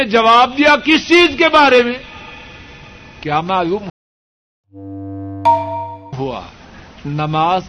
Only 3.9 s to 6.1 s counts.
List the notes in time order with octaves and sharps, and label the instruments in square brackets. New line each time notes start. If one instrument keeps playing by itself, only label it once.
[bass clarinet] G2
[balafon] E5 A#5